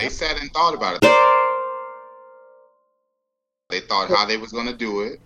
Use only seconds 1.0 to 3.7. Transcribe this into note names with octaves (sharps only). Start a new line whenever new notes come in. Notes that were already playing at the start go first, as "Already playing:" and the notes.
A#4 C5 D5